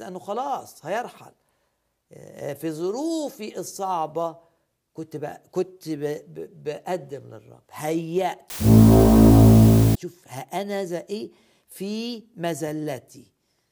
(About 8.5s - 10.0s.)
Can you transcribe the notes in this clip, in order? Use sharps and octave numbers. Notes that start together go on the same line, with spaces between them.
A1